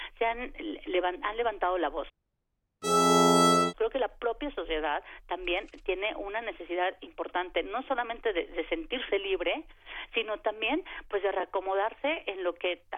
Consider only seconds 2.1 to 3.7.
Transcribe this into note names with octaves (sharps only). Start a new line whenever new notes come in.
F2 G#4 E5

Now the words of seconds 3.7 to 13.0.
Creo que la propia sociedad también tiene una necesidad importante, no solamente de, sentirse libre, sino también pues de reacomodarse en lo que